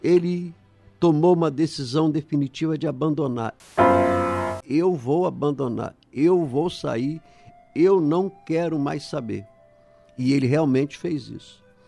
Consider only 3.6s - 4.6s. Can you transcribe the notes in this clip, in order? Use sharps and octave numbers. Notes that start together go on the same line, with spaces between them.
G1 F#2 F4 C5 B5